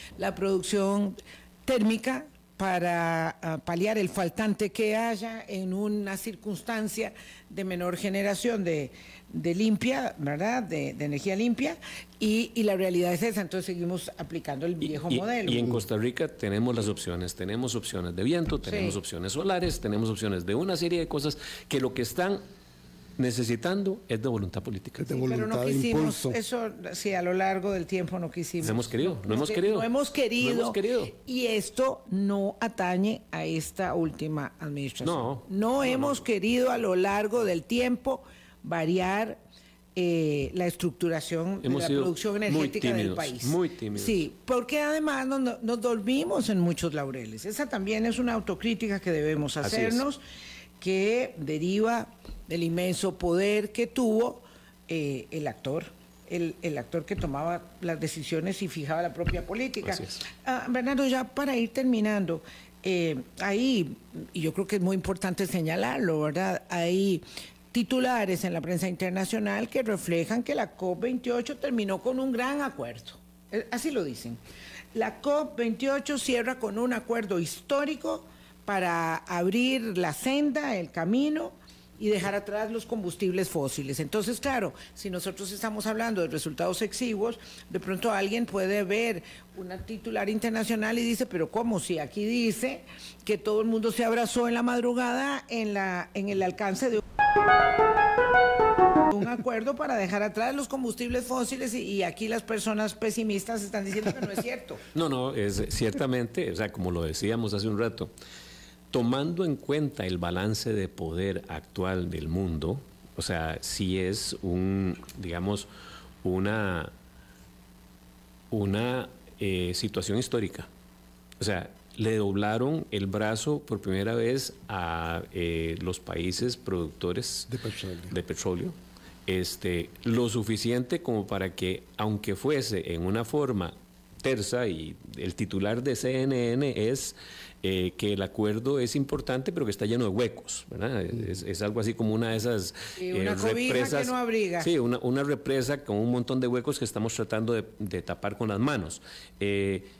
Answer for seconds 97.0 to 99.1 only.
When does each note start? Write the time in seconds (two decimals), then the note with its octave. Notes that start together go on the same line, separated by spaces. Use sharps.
97.19 G#5
97.36 G#4
97.48 F#5
97.60 F5
97.79 A4
97.97 G#5
98.18 B4
98.34 F#5
98.59 A4
98.78 F#4
98.96 D#4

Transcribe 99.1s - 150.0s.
un acuerdo para dejar atrás los combustibles fósiles y, y aquí las personas pesimistas están diciendo que no es cierto. No, no, es ciertamente, o sea, como lo decíamos hace un rato, tomando en cuenta el balance de poder actual del mundo, o sea, si es un, digamos, una, una eh, situación histórica. O sea, le doblaron el brazo por primera vez a eh, los países productores De petróleo. de petróleo, este, lo suficiente como para que, aunque fuese en una forma tersa, y el titular de CNN es eh, que el acuerdo es importante, pero que está lleno de huecos, ¿verdad? Es, es algo así como una de esas Sí, una cobija que represas. no abriga. Sí, una, una represa con un montón de huecos que estamos tratando de, de tapar con las manos. Eh,